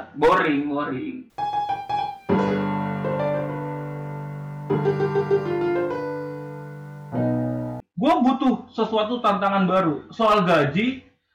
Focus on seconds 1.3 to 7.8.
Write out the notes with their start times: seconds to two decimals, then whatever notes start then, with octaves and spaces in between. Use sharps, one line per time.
1.38 G#5
1.53 G#5
1.69 G5
1.89 G#5
1.99 G5
2.29 G1 G2 D3 G3 G#4
2.39 B4
2.48 G#4
3.05 C5
3.19 D5
3.34 C5
3.49 B4
4.70 G2 D3 G3 G#4
4.85 G4
5.00 G4
5.15 G4
5.31 G4
5.45 F4
5.61 F4
5.75 C5
5.90 B4
7.12 B1 B2 B3 D#4